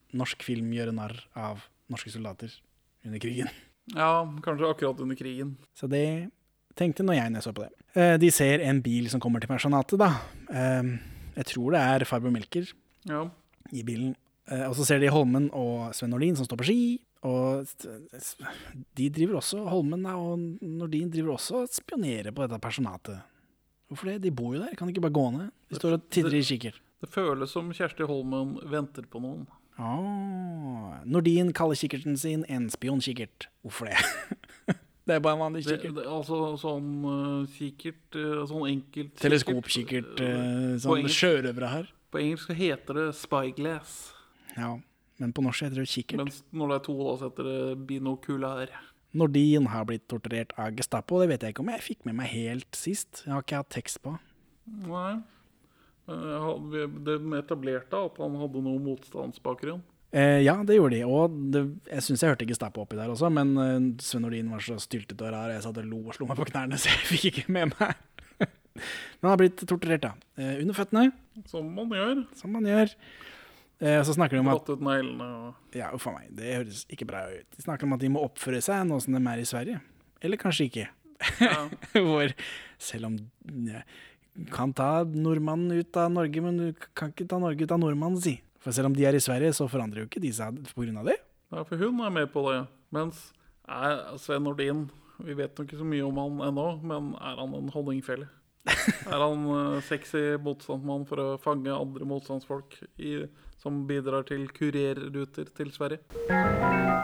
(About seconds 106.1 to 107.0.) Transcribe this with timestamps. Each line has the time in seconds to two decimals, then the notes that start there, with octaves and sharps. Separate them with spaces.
106.15 A#4
106.30 F#3 C5 G#5 F6 G#6 C7
106.44 C#2 G2 G#3 A#4 E5 E6
106.60 C3 F#3 F5 G5 B5 F6
106.72 G6 C#7 E7
106.85 E5 F#5 G5 D#6 C7